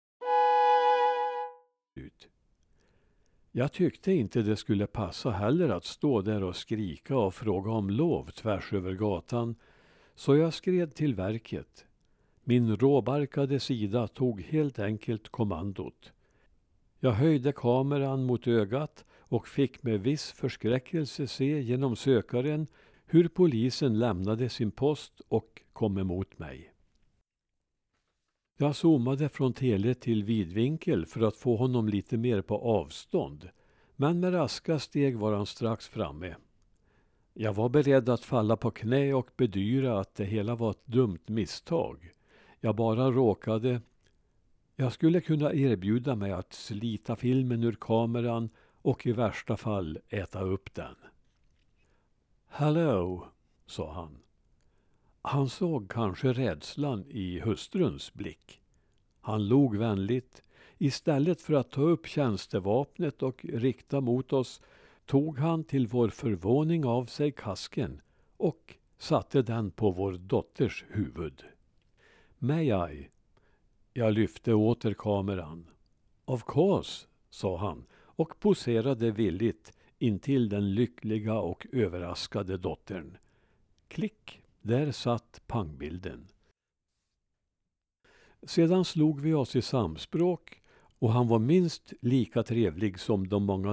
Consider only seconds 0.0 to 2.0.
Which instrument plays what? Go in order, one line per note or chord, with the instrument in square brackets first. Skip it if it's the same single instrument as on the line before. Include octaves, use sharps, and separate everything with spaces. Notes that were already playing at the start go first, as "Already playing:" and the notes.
[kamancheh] B4 G#5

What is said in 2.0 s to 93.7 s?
ut? Jag tyckte inte det skulle passa heller att stå där och skrika och fråga om lov tvärs över gatan, så jag skred till verket. Min råbarkade sida tog helt enkelt kommandot. Jag höjde kameran mot ögat och fick med viss förskräckelse se genom sökaren hur polisen lämnade sin post och kom emot mig. Jag zoomade från tele till vidvinkel för att få honom lite mer på avstånd. Men med raska steg var han strax framme. Jag var beredd att falla på knä och bedyra att det hela var ett dumt misstag. Jag bara råkade... Jag skulle kunna erbjuda mig att slita filmen ur kameran och i värsta fall äta upp den. Hello, sa han. Han såg kanske rädslan i hustruns blick. Han log vänligt. Istället för att ta upp tjänstevapnet och rikta mot oss tog han till vår förvåning av sig kasken och satte den på vår dotters huvud. May I? Jag lyfte åter kameran. Of course, sa han och poserade villigt intill den lyckliga och överraskade dottern. Klick, där satt pangbilden. Sedan slog vi oss i samspråk och han var minst lika trevlig som de många